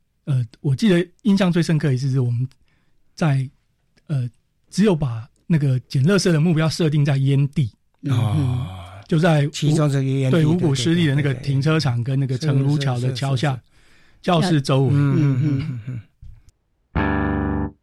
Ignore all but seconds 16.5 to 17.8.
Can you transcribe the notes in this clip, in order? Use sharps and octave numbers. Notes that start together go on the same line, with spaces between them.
D2 G2